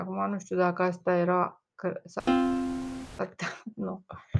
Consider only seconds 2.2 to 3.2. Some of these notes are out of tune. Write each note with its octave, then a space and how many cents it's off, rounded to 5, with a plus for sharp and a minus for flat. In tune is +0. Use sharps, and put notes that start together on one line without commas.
C4 +0 F4 +0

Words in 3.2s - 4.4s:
Nu.